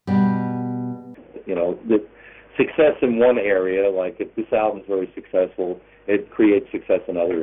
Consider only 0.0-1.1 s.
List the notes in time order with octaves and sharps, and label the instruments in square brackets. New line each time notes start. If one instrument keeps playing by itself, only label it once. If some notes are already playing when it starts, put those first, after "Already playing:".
[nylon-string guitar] B2 G3